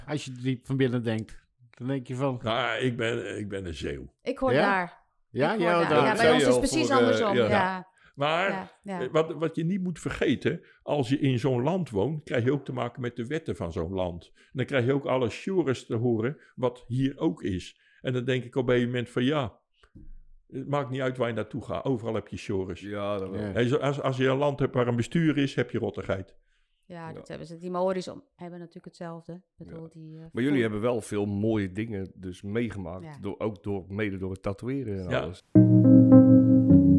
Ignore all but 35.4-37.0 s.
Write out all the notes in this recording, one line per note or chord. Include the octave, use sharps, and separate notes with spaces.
A#2 F#3 D#4
C4
C4
F2 D#3 F#3 C#4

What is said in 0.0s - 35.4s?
Als je diep van binnen denkt. Dan denk je van... Nou, ik ben, ik ben een zeeuw. Ik hoor Ja? daar. Ja, hoor ja, ja, zei bij ons is precies voor, eh, andersom. ja. ja. Maar Ja, ja. eh, wat, wat je niet moet vergeten, als je in zo'n land woont, krijg je ook te maken met de wetten van zo'n land. En dan krijg je ook alle shores te horen, wat hier ook is. En dan denk ik op een gegeven moment van ja, het maakt niet uit waar je naartoe gaat. Overal heb je shores. Ja, dat wel. Ja. Als, als je een land hebt waar een bestuur is, heb je rottigheid. Ja, dat hebben ze. Die Maori's om- hebben natuurlijk hetzelfde. Bedoel, die, eh, Maar jullie hebben wel veel mooie dingen dus meegemaakt. Ja. Door, ook door, mede door het tatoeëren en Ja, alles.